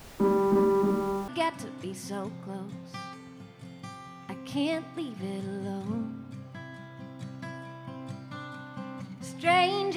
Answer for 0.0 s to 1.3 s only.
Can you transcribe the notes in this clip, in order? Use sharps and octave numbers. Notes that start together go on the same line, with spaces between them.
G3
G3
G3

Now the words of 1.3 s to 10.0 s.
get to be so close. I can't leave it alone. Strange